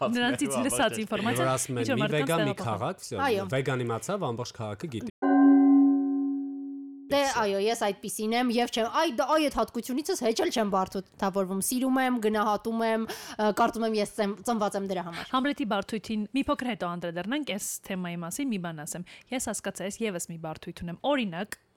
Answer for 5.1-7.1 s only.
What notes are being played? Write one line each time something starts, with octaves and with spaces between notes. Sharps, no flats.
C#4 F#4 C#5 E5 F#5 C6